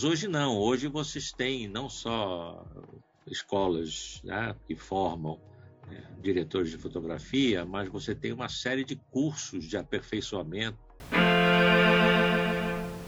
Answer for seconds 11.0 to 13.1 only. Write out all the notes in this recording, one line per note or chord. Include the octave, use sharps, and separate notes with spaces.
F3 A3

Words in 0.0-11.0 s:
hoje não, hoje vocês têm não só escolas né, que formam é, diretores de fotografia, mas você tem uma série de cursos de aperfeiçoamento.